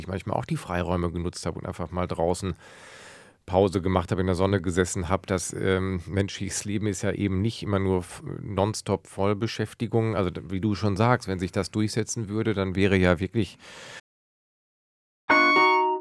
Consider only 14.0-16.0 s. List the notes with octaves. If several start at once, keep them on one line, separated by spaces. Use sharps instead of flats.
B3 D4 F4 D#5 A#5 C#6 F#6
D#4 F#4 A#5